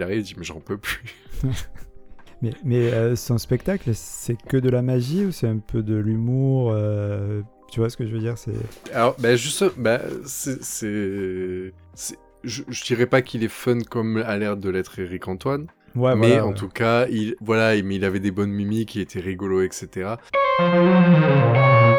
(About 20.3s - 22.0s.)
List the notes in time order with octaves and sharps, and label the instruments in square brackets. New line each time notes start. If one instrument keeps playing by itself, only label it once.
[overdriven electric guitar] C#5
C5
[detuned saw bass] F3
F3
F#3
F3
D#3
C#3
A#2
[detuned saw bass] C3 [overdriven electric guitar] C#5
[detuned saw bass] A#2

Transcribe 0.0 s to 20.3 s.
arrive, il dit mais j'en peux plus. Mais, mais euh, son spectacle, c'est que de la magie ou c'est un peu de l'humour euh, Tu vois ce que je veux dire C'est Alors, ben juste, ben, c'est, je, je dirais pas qu'il est fun comme a l'air de l'être Eric Antoine, Ouais, mais voilà, en ouais. tout cas, il, voilà, il- mais il avait des bonnes mimiques, il était rigolo, etc.